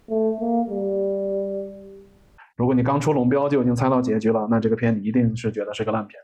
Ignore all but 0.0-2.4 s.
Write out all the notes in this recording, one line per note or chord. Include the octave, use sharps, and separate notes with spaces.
A3
A#3
G3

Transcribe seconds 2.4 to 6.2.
如果你刚出龙标就已经猜到结局了，那这个片你一定是觉得是个烂片。